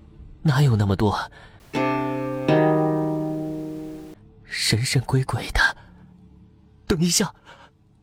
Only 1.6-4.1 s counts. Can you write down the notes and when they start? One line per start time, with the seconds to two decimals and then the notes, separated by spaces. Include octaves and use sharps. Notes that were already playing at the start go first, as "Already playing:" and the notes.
1.74 C3 D4 A4
2.48 D#3 F#3 G3 D#4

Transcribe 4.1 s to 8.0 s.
神神鬼鬼的？等一下，